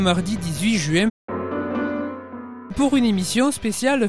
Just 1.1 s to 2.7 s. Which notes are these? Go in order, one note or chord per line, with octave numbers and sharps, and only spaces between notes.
F#2 F#3 A3 C4
B3 D4
C4
B3 D4
C4
B3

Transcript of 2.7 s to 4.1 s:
pour une émission spéciale